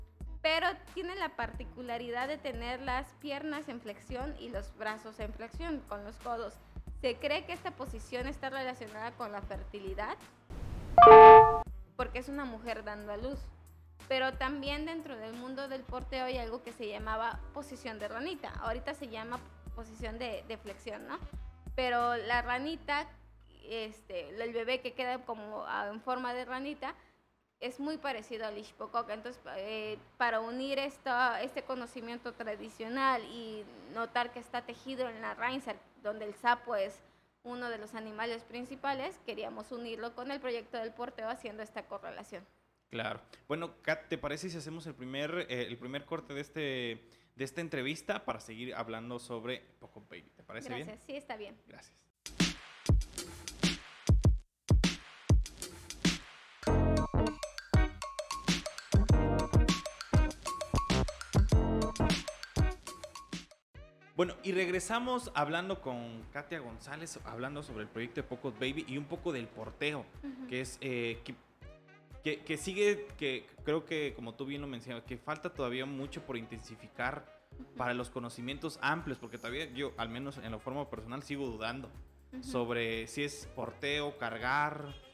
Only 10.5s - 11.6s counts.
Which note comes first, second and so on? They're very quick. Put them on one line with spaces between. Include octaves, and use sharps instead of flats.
F5 D6 A4 A5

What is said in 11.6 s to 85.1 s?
porque es una mujer dando a luz. Pero también dentro del mundo del porteo hay algo que se llamaba posición de ranita. Ahorita se llama posición de, flexión, ¿no? Pero la ranita, este, el bebé que queda como en forma de ranita, es muy parecido al Ishpokok. Entonces, eh, para unir este conocimiento tradicional y notar que está tejido en la raíz, donde el sapo es uno de los animales principales, queríamos unirlo con el proyecto del porteo haciendo esta correlación. Claro. Bueno, Kat, ¿te parece si hacemos el primer, eh, el primer corte de, este, de esta entrevista para seguir hablando sobre Poco Baby? ¿Te parece bien? Gracias, sí, está bien. Gracias. Bueno, y regresamos hablando con Katia González, hablando sobre el proyecto de Pocos Baby y un poco del porteo, que es eh, que, que, sigue, que creo que como tú bien lo mencionas, que falta todavía mucho por intensificar para los conocimientos amplios, porque todavía yo, al menos en la forma personal, sigo dudando sobre si es porteo, cargar,